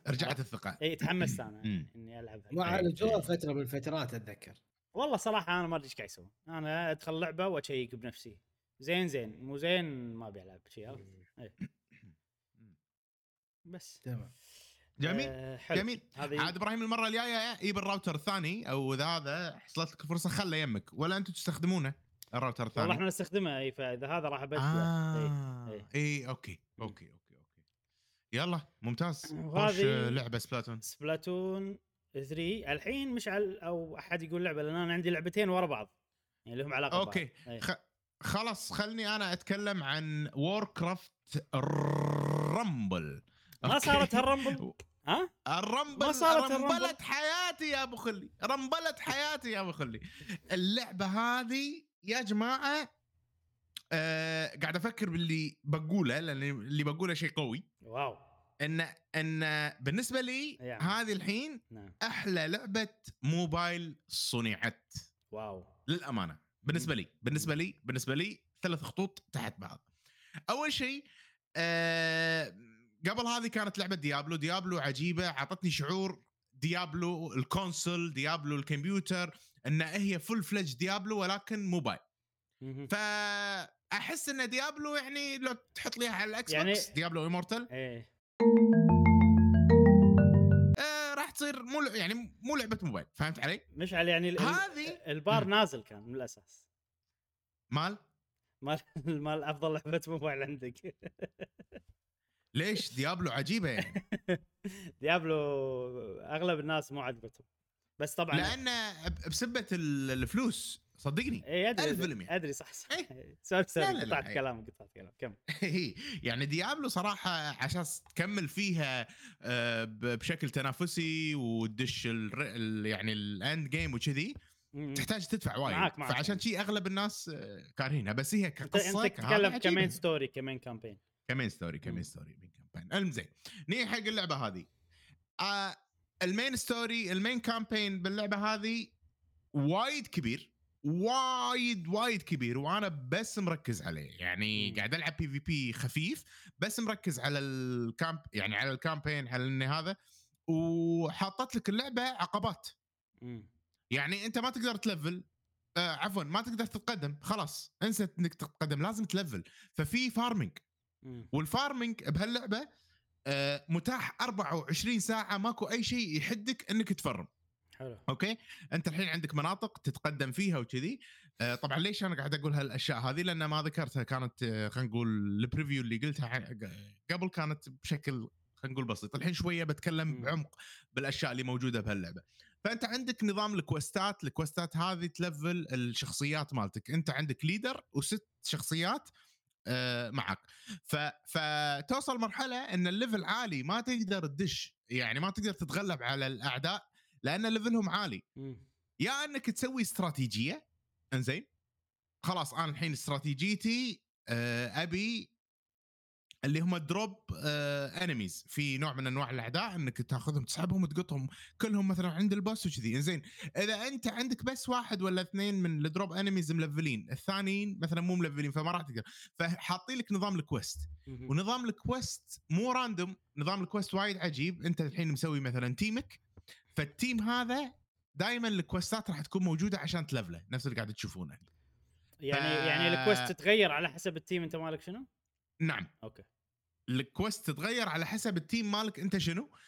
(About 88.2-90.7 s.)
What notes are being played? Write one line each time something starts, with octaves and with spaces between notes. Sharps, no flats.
A3 A#3 A#4
A3
E3
F2
A3
A3
F2
E3
G3 A#3 A#4
G3
G2
D3
G2
D3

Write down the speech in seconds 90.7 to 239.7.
آه راح تصير مو يعني مو لعبة موبايل. فهمت علي؟ مشعل يعني ال- هذه البار. نازل كان من الأساس. مال؟ مال مال أفضل لعبة موبايل عندك. ليش؟ Diablo عجيبة يعني. Diablo أغلب الناس مو عجبتهم بس طبعا لأن بسبة ال- الفلوس. صدقني. إي ادري ألف بالمية. أدري صح صح. sorry sorry قطعت. كلام قطعت كلام كم يعني Diablo صراحة عشان تكمل فيها آه، بشكل تنافسي وتدش يعني ال end game وكذي تحتاج تدفع وايد. معاك- معاك. فعشان شي أغلب الناس آه، كارهينها. بس هي كقصه أنت تتكلم. ك main story ك main campaign ك main story مم. ك main story main campaign المهم زين نيجي حق اللعبة هذه. آه ال main story ال main campaign باللعبة هذه وايد كبير وايد وايد كبير وأنا بس مركز عليه. يعني مم. قاعد ألعب PvP خفيف بس مركز على ال camp يعني على ال campaign على ان هذا وحاطت لك اللعبة عقبات. يعني انت ما تقدر تلفل آه عفوا ما تقدر تتقدم خلاص انسى انك تتقدم لازم تلفل. ففي farming وال farming بهاللعبة آه، متاح 24 ساعة ماكو أي شيء يحدك إنك تفرم. حلو. okay؟ أنت الحين عندك مناطق تتقدم فيها وكذي. آه، طبعا ليش أنا قاعد أقول هالأشياء هذه؟ لأن ما ذكرتها كانت آه، خلينا نقول ال preview اللي قلتها قبل كانت بشكل خلينا نقول بسيط. الحين شوية بتكلم. بعمق بالأشياء اللي موجودة بهاللعبة. فأنت عندك نظام الكوستات الكوستات هذه تلفل الشخصيات مالتك. أنت عندك leader وست شخصيات آه، معك. ف... فتوصل مرحلة إن ال level عالي ما تقدر تدش يعني ما تقدر تتغلب على الأعداء لأن level هم عالي. يا إنك تسوي استراتيجية إنزين. خلاص أنا الحين استراتيجيتي آه، أبي اللي هم drop enemies في نوع من أنواع الأعداء إنك تأخذهم تسحبهم وتقطهم. كلهم مثلا عند ال boss وكذي. إنزين إذا أنت عندك بس واحد ولا اثنين من ال drop enemies ملفلين الثانيين مثلا مو ملفلين فما راح تقدر. فحاطين لك نظام ال quest ونظام ال quest مو random نظام ال quest وايد عجيب. أنت الحين مسوي مثلا team ك فال team هذا دائما ال quest ات راح تكون موجودة عشان تلفله. نفس اللي قاعد تشوفونه. يعني ف- يعني ال quest تتغير على حسب ال team أنت مالك شنو؟ نعم. Okay. ال quest تتغير على حسب ال team مالك انت شنو.